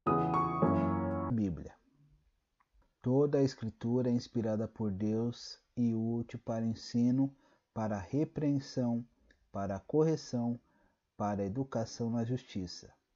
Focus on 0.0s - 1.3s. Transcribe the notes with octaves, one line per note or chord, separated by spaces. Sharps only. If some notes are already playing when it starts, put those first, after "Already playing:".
E2 C#3 E3 B3 D#6
C#6
F#2 E3 A#3 C#4